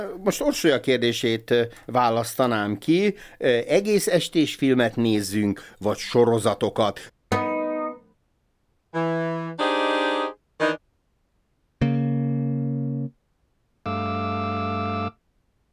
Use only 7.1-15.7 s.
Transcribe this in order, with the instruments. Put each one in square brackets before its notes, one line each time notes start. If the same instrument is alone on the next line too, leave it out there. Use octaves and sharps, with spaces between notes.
[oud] B3 [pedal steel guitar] D#4
[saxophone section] E3
D4 D#4 G4 G#4 C5 D#5
D#3 E3 D4 D#4
[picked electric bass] C#3 A#3
[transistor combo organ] G2 A3 F5 D6 E6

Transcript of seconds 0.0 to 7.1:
most Orsolya kérdését választanám ki. Egész estés filmet nézzünk, vagy sorozatokat?